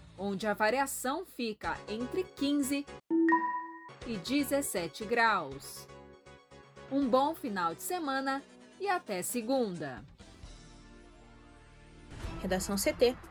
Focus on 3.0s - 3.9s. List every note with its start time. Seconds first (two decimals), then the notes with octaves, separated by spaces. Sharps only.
3.11 E4
3.29 B5 A#6